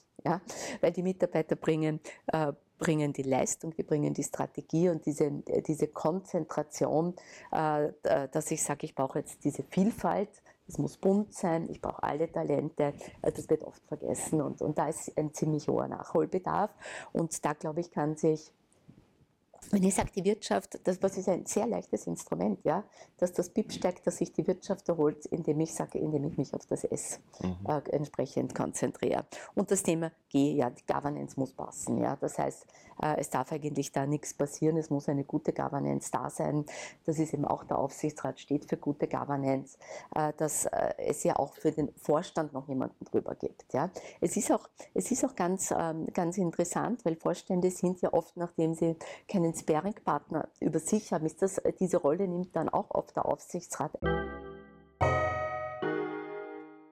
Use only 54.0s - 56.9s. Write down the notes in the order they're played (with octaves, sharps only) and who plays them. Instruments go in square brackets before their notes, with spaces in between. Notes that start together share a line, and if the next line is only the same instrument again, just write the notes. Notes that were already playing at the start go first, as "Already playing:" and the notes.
[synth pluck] C#2 E3 G4
[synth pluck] F2 A2 C3 [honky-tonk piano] D#5 F#5
[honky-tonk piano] D#3 G#4 [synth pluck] F#4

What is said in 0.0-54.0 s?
Ja? Weil die Mitarbeiter bringen, äh, bringen die Leistung, die bringen die Strategie und diese, diese Konzentration, äh, dass ich sage, ich brauche jetzt diese Vielfalt, es muss bunt sein, ich brauche alle Talente, äh, das wird oft vergessen und, und da ist ein ziemlich hoher Nachholbedarf und da glaube ich, kann sich wenn ich sage, die Wirtschaft, das was ist ein sehr leichtes Instrument, ja, dass das BIP stärkt, dass sich die Wirtschaft erholt, indem ich sage, indem ich mich auf das S mhm. äh, entsprechend konzentriere. Und das Thema G, ja, die Governance muss passen, ja. Das heißt, äh, es darf eigentlich da nichts passieren, es muss eine gute Governance da sein. Das ist eben auch der Aufsichtsrat steht für gute Governance, äh, dass äh, es ja auch für den Vorstand noch jemanden drüber gibt, ja. Es ist auch, es ist auch ganz, ähm, ganz interessant, weil Vorstände sind ja oft, nachdem sie keinen Sparing-Partner über sich haben, ist das, diese Rolle nimmt dann auch oft der Aufsichtsrat